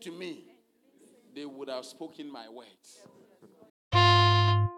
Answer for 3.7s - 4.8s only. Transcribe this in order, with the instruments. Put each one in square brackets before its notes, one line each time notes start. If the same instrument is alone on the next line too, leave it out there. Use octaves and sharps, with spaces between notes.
[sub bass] G#2 [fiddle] F4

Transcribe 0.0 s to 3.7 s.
to me, they would have spoken my words.